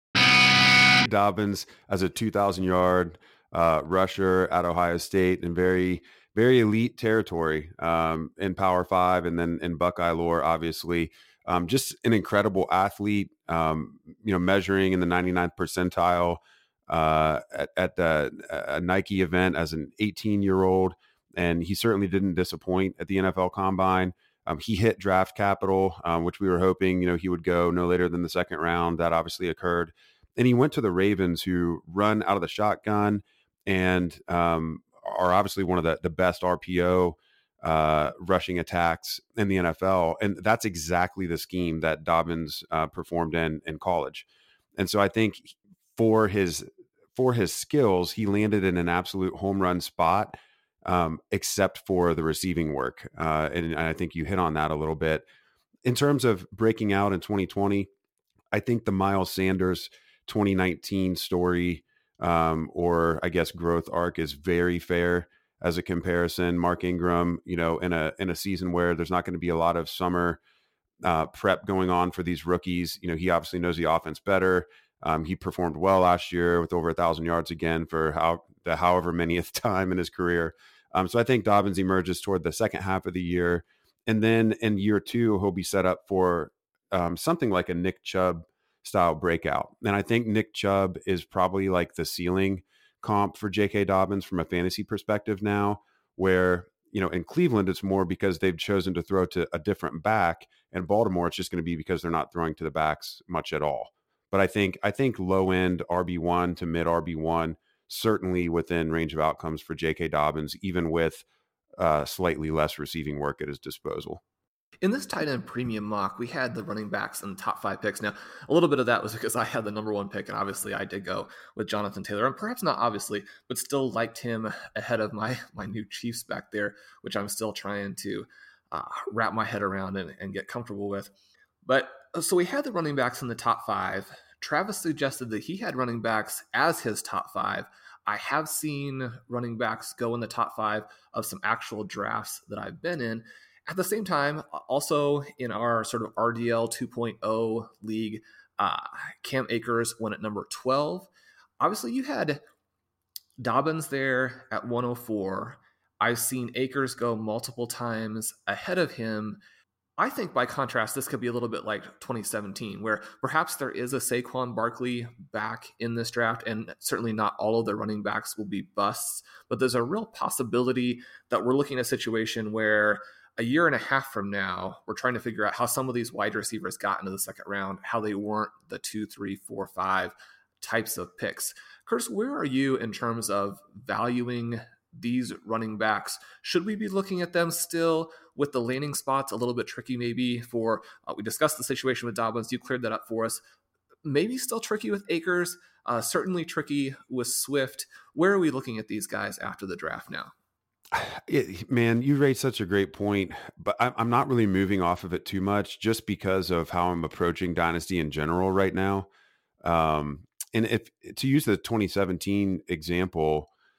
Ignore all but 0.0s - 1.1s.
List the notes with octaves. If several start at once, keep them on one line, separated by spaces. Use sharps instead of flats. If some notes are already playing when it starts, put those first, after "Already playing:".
C2 B3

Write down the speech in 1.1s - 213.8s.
Dobbins as a 2,000 yard uh, rusher at Ohio State and very, very elite territory um, in Power Five and then in Buckeye lore, obviously. Um, just an incredible athlete, um, you know, measuring in the 99th percentile uh, at, at the, a Nike event as an 18 year old, and he certainly didn't disappoint at the NFL Combine. Um, he hit draft capital, um, which we were hoping you know he would go no later than the second round. That obviously occurred, and he went to the Ravens, who run out of the shotgun and um, are obviously one of the the best RPO uh, rushing attacks in the NFL, and that's exactly the scheme that Dobbins uh, performed in in college. And so I think for his for his skills, he landed in an absolute home run spot, um, except for the receiving work. Uh, and I think you hit on that a little bit. In terms of breaking out in 2020, I think the Miles Sanders 2019 story, um, or I guess growth arc, is very fair as a comparison. Mark Ingram, you know, in a in a season where there's not going to be a lot of summer uh, prep going on for these rookies, you know, he obviously knows the offense better. Um, he performed well last year with over a thousand yards again for how the however manyth time in his career. Um, so I think Dobbins emerges toward the second half of the year, and then in year two he'll be set up for um, something like a Nick Chubb style breakout. And I think Nick Chubb is probably like the ceiling comp for J.K. Dobbins from a fantasy perspective now, where you know in Cleveland it's more because they've chosen to throw to a different back, and Baltimore it's just going to be because they're not throwing to the backs much at all. But I think I think low end RB one to mid RB one certainly within range of outcomes for J.K. Dobbins, even with uh, slightly less receiving work at his disposal. In this tight end premium mock, we had the running backs the top five picks. Now, a little bit of that was because I had the number one pick, and obviously I did go with Jonathan Taylor, and perhaps not obviously, but still liked him ahead of my my new Chiefs back there, which I'm still trying to uh, wrap my head around and, and get comfortable with. But so we had the running backs in the top five. Travis suggested that he had running backs as his top five. I have seen running backs go in the top five of some actual drafts that I've been in. At the same time, also in our sort of RDL 2.0 league, uh, Cam Akers went at number 12. Obviously, you had Dobbins there at 104. I've seen Akers go multiple times ahead of him I think by contrast, this could be a little bit like 2017, where perhaps there is a Saquon Barkley back in this draft, and certainly not all of the running backs will be busts, but there's a real possibility that we're looking at a situation where a year and a half from now, we're trying to figure out how some of these wide receivers got into the second round, how they weren't the two, three, four, five types of picks. Curtis, where are you in terms of valuing these running backs. Should we be looking at them still with the landing spots a little bit tricky, maybe? For uh, we discussed the situation with Dobbins, you cleared that up for us. Maybe still tricky with Akers, uh, certainly tricky with Swift. Where are we looking at these guys after the draft now? It, man, you raised such a great point, but I'm, I'm not really moving off of it too much just because of how I'm approaching Dynasty in general right now. Um, and if to use the 2017 example,